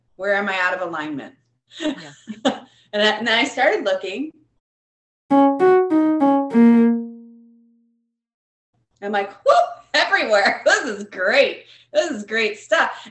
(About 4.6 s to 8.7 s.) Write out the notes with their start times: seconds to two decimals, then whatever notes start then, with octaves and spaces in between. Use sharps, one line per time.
5.31 C#4
5.60 F#4
5.91 D#4
6.21 C#4
6.51 A#3